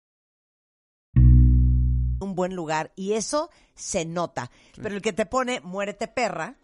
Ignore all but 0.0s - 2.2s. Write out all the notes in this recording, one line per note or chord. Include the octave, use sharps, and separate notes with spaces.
B1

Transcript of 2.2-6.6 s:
un buen lugar y eso se nota. Pero el que te pone muérete perra,